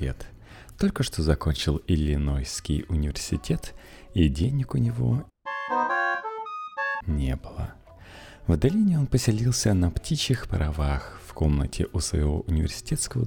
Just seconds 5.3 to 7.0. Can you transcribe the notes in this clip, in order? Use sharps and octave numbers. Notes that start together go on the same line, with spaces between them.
C#5 A5 C6
B3 D#4 C5
F4 C#5 G5
A4
D#6
C#5 A5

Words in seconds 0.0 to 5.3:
лет. Только что закончил Иллинойский университет, и денег у него